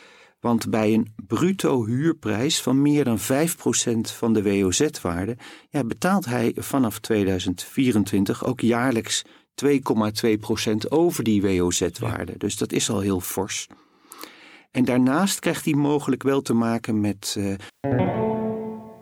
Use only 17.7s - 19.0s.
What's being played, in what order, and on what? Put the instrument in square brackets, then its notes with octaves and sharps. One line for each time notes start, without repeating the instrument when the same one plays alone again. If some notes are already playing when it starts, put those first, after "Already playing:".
[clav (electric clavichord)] C#3
B2
F#3
F3
A3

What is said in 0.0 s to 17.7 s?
Want bij een bruto huurprijs van meer dan 5% van de WOZ-waarde ja, betaalt hij vanaf 2024 ook jaarlijks 2,2% over die WOZ-waarde. Dus dat is al heel fors. En daarnaast krijgt hij mogelijk wel te maken met uh,